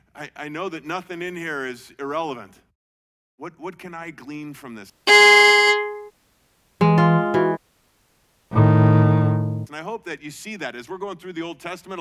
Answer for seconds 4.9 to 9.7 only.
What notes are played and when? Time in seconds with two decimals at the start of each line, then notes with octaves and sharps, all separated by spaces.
5.07 G#4 C6
6.81 E3 G#3
6.98 F4
7.34 E3 F#4
8.52 A2 D#3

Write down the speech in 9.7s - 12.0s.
And I hope that you see that as we're going through the Old Testament.